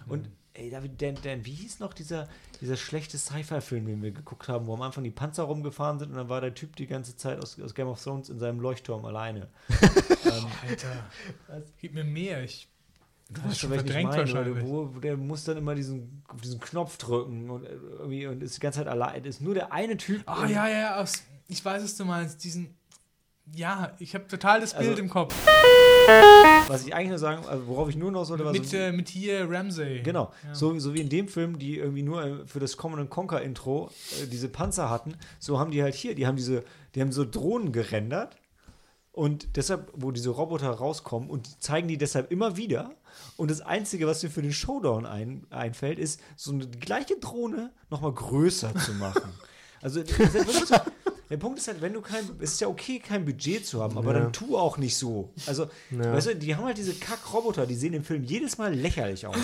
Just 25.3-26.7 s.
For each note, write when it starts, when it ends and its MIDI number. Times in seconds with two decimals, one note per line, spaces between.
25.47 25.60 75
25.64 26.06 71
26.08 26.19 57
26.22 26.43 68
26.44 26.58 63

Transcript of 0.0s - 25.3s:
Und ey, David, Dan, Dan, wie hieß noch dieser, dieser schlechte Sci-Fi-Film, den wir geguckt haben, wo am Anfang die Panzer rumgefahren sind und dann war der Typ die ganze Zeit aus, aus Game of Thrones in seinem Leuchtturm alleine. Alter, gib mir mehr. Ich Du hast weißt schon verdrängt meine, wahrscheinlich. wo, wo der muss dann immer diesen, auf diesen Knopf drücken und, äh, irgendwie, und ist die ganze Zeit allein. Ist nur der eine Typ. Ah, ja, ja, ja, aus, ich weiß, was du meinst. Diesen, ja, ich habe total das Also, Bild im Kopf.